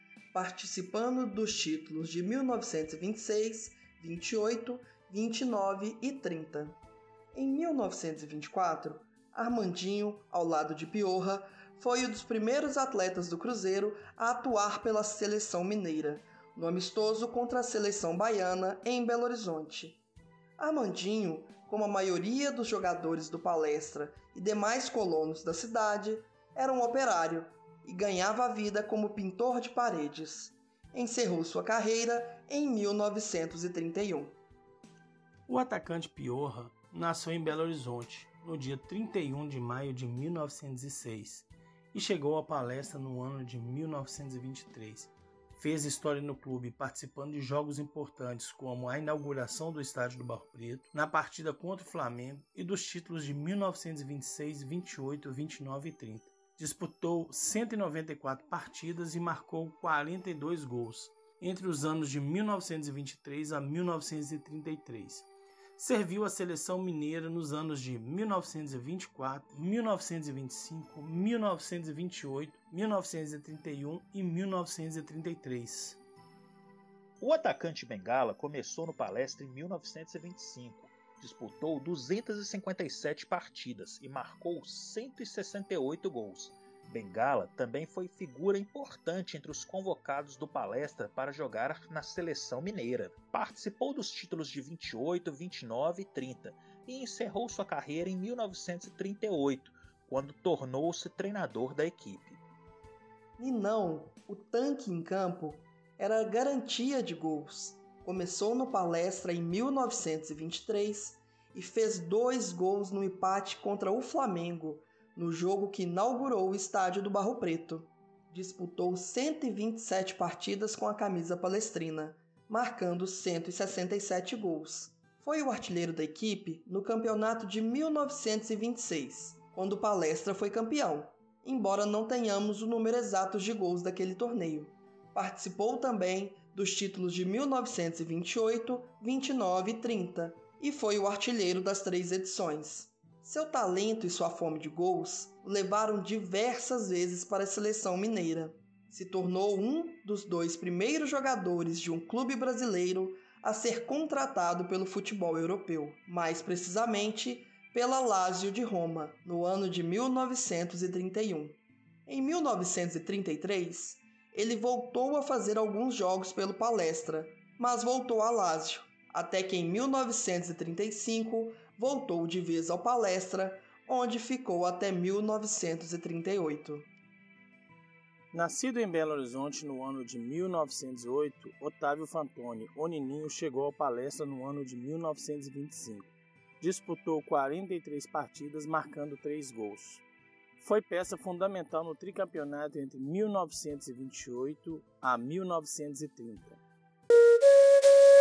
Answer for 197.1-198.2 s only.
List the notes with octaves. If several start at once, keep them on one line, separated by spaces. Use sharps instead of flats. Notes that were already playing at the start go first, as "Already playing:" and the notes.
Already playing: A#4
C#5
C#5